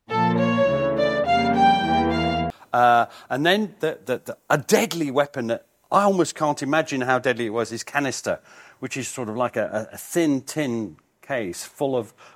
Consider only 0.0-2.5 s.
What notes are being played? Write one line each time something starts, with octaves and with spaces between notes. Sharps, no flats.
A#2 F3 A#3 A4
C#5
D2 C#3 E3 A3
D5
F2 C#3 G3 A#3 F5
G5
E2 E3 A#3
F5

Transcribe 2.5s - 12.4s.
Uh, and then the, the, the, a deadly weapon that I almost can't imagine how deadly it was is canister, which is sort of like a, a thin tin case full of,